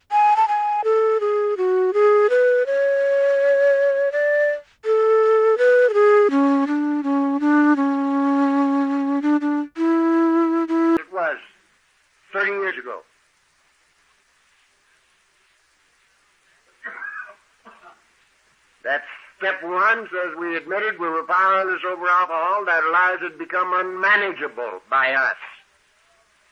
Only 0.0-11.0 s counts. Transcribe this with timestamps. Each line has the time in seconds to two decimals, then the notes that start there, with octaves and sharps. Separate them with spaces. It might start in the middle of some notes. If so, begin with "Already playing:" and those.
0.12 G#5
0.36 A5
0.48 G#5
0.84 A4
1.20 G#4
1.57 F#4
1.94 G#4
2.30 B4
2.66 C#5
4.12 D5
4.85 A4
5.58 B4
5.89 A4
5.94 G#4
6.31 C#4
6.67 D4
7.03 C#4
7.40 D4
7.76 C#4
9.22 D4
9.41 D4
9.77 E4
10.68 E4